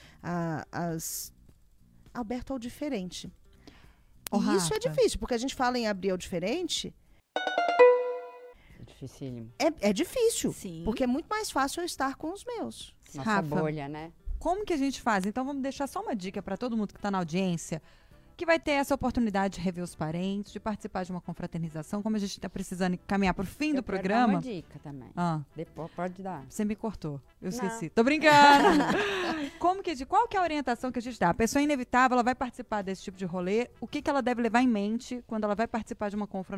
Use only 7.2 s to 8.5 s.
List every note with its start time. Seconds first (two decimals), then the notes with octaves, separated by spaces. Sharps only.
7.36 F#5
7.47 F#5
7.58 F5
7.68 F5
7.79 B4